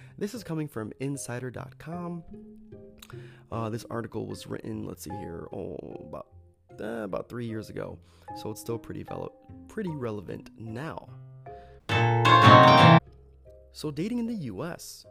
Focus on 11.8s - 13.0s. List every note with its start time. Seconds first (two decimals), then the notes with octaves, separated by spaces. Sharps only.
11.89 A#2 A4
12.25 F4 C5 C#5
12.42 C3 F#3 C4 C#4 D#4
12.63 A#3 G5
12.78 C3 E3 E4 F5